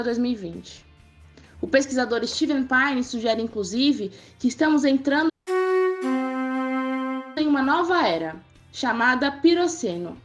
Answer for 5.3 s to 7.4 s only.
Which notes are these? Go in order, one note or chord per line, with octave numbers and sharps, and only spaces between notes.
F#4
C4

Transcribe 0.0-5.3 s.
2020. O pesquisador Steven Pine sugere, inclusive, que estamos entrando